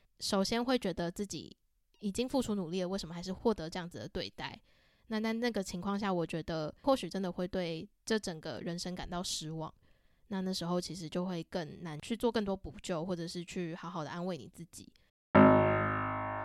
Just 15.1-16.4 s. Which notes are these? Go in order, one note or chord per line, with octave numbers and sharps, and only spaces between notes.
G#1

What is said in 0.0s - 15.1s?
首先会觉得自己已经付出努力了，为什么还是获得这样子的对待？那在那个情况下，我觉得或许真的会对这整个人生感到失望。那那时候其实就会更难去做更多补救，或者是去好好的安慰你自己。